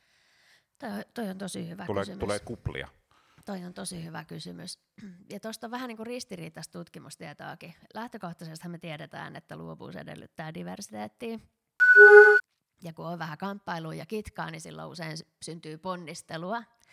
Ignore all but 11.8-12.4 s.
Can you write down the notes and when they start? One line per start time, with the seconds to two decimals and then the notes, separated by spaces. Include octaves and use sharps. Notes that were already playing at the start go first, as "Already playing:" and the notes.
Already playing: F#6
11.97 G#4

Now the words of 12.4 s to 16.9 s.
Ja kun on vähän kamppailua ja kitkaa, niin silloin usein syntyy ponnistelua,